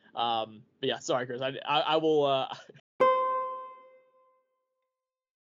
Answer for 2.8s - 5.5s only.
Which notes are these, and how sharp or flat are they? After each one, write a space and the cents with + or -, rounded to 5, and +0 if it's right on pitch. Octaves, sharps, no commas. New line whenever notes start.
C5 -20